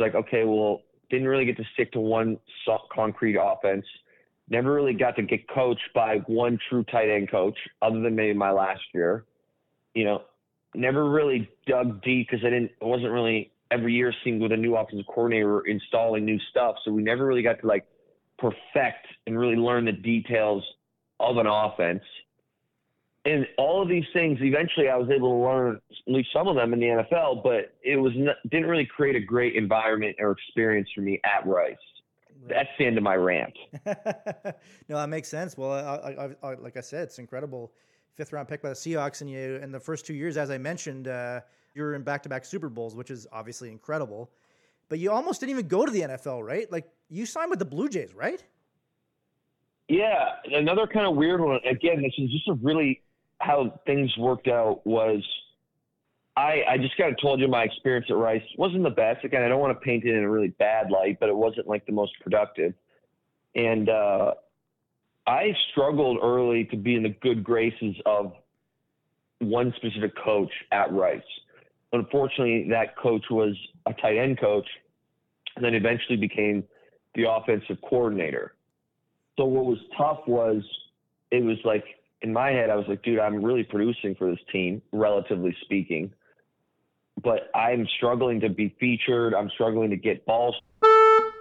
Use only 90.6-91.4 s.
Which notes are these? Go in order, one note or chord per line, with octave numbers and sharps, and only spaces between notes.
A4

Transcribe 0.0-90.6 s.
like, okay, well, didn't really get to stick to one concrete offense. Never really got to get coached by one true tight end coach, other than maybe my last year. You know, never really dug deep because I didn't. I wasn't really every year seeing with a new offensive coordinator installing new stuff. So we never really got to like perfect and really learn the details of an offense. And all of these things, eventually, I was able to learn at least some of them in the NFL, but it was not, didn't really create a great environment or experience for me at Rice. Right. That's the end of my rant. no, that makes sense. Well, I, I, I, like I said, it's incredible. Fifth round pick by the Seahawks, and you in the first two years, as I mentioned, uh, you were in back to back Super Bowls, which is obviously incredible. But you almost didn't even go to the NFL, right? Like you signed with the Blue Jays, right? Yeah, another kind of weird one. Again, this is just a really how things worked out was I, I just kind of told you my experience at Rice wasn't the best. Again, I don't want to paint it in a really bad light, but it wasn't like the most productive. And uh, I struggled early to be in the good graces of one specific coach at Rice. Unfortunately, that coach was a tight end coach and then eventually became the offensive coordinator. So what was tough was it was like in my head, I was like, dude, I'm really producing for this team, relatively speaking. But I'm struggling to be featured. I'm struggling to get balls